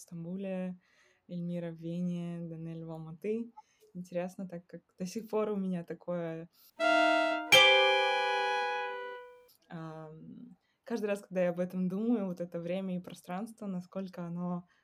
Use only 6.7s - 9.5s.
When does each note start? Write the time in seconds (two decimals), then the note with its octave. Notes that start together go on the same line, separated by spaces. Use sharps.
6.80 D#4 E5 F5
7.52 G4 B4 C5 G#5 D6 D7 G7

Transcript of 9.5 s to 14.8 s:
А, каждый раз, когда я об этом думаю, вот это время и пространство, насколько оно